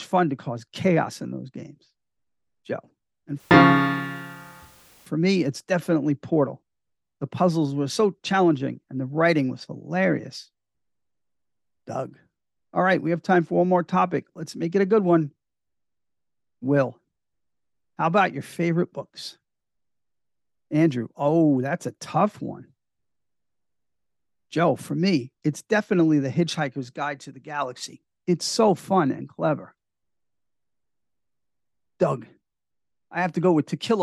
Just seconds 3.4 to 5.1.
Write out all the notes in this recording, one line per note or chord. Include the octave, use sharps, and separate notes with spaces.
C#3 F3